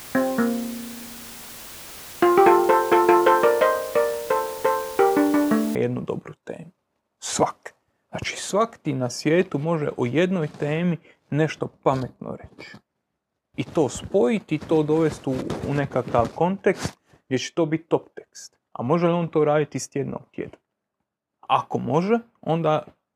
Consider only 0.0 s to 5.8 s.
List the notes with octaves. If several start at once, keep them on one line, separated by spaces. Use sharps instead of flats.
C4
A#3
F4
G4
F4 A4
A4 C5
F4 A4
F4 A4
A4 C5
A#4 D5
C5 D#5
A#4 D5
A4 C5
A4 C5
G4 A#4
D4
D4
A3